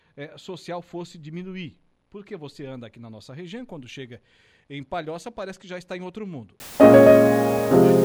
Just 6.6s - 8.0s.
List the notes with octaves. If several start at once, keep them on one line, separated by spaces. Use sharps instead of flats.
A#2 G#3 C#4 D#5
C#5
D#5
C3 F3 G#3